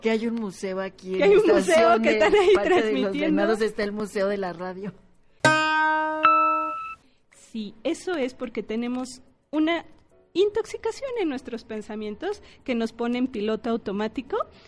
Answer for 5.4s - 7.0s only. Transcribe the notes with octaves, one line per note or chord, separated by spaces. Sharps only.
D#4
E6